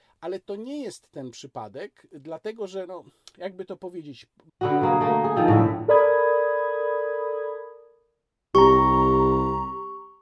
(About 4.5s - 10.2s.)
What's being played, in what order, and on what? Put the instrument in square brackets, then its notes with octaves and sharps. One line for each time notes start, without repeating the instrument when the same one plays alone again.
[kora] D3 B3 F#4
B2 A#3 G#4
A3 A#3
G#4
D#3 F3 C4
A2 D3 E5
[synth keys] A4 A#4 D5 B5 D#6 G#6
[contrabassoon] C2 [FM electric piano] G4 A#5 [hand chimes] C#6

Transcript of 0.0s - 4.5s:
Ale to nie jest ten przypadek, dlatego że, no, jakby to powiedzieć,